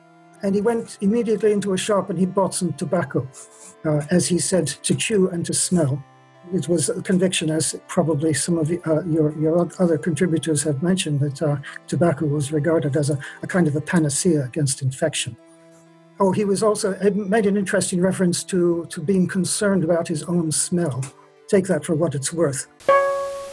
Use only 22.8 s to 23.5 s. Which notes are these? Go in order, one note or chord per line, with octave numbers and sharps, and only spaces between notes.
C#5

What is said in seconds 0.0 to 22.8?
And he went immediately into a shop and he bought some tobacco uh, as he said, to chew and to smell. It was a conviction, as probably some of uh, your, your other contributors have mentioned, that uh, tobacco was regarded as a, a, kind of a panacea against infection. Oh, he was also made an interesting reference to, to being concerned about his own smell. Take that for what it's worth.